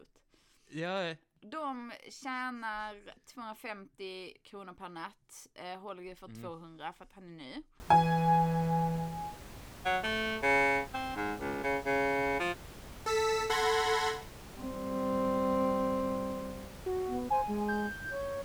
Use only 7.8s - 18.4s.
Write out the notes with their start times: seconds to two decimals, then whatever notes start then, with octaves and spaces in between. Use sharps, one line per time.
7.90 E3 G#5
9.86 F#3
10.04 A3
10.43 C#3
10.94 C4
11.16 G#2
11.40 C#2
11.64 C#3
11.86 C#3
12.40 F3
13.06 A4 E6 B6
13.50 A4 F#5 B5 C6 G#6 A#6
14.57 G3 C4
16.86 F#4
17.07 B3
17.30 C5 G#5
17.47 G#3
17.68 G6
18.11 C#5